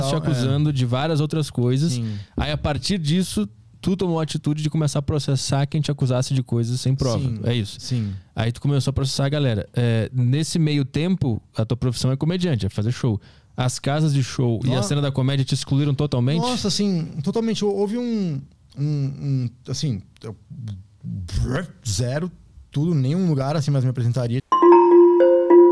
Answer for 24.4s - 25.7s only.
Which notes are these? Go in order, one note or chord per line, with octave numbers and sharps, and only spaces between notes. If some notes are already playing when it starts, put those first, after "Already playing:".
C6
F4
A#5
F4
C5
F4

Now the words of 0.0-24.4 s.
tal, te acusando é. de várias outras coisas. Sim. Aí a partir disso, tu tomou a atitude de começar a processar quem te acusasse de coisas sem prova. Sim, é isso. Sim. Aí tu começou a processar a galera. É, nesse meio tempo, a tua profissão é comediante, é fazer show. As casas de show Nossa. e a cena da comédia te excluíram totalmente? Nossa, assim, totalmente. Houve um. um, um assim. Zero tudo, nenhum lugar assim mais me apresentaria.